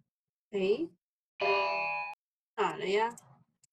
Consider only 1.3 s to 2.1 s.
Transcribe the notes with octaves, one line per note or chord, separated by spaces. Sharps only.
G4 D5 F5 G#5 B5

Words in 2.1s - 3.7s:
哪了呀？